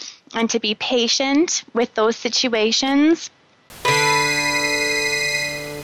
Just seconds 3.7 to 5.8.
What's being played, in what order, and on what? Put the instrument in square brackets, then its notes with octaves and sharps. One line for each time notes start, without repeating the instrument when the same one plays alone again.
[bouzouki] D3 B4 [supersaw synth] B6 C7 D#7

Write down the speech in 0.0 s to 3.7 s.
and to be patient with those situations